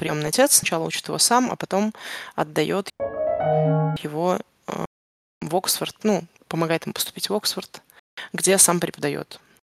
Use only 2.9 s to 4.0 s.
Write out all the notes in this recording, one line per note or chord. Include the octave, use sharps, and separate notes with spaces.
C#5
D#5
E5
D#3 D#5 F#5
C#4